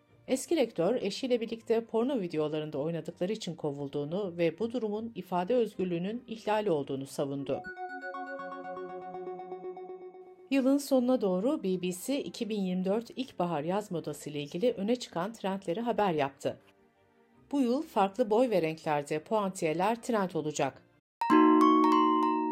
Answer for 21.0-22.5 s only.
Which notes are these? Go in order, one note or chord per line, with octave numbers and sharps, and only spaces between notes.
A#5
A#3 D#4 F#4 C6
C#6
A#5
C6
A#5